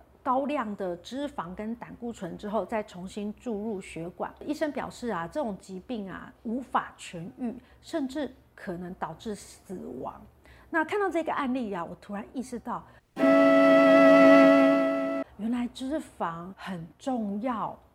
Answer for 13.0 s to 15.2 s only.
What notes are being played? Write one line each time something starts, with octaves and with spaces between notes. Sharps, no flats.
C#4 E5